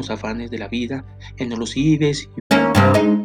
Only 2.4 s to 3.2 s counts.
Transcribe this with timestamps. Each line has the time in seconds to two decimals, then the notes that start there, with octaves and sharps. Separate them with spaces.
2.51 D#2 A#3 C#4
2.75 G2 C3 A#3
2.94 G#3 D#4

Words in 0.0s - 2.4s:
los afanes de la vida, en los ires y